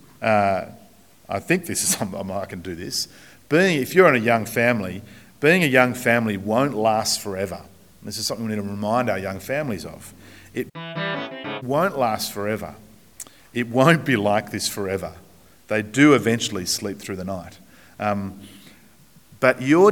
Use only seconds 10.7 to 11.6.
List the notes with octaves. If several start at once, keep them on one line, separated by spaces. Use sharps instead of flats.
E3
E3 G3
A2 B3 C#4
C4
G#2 C#3 A3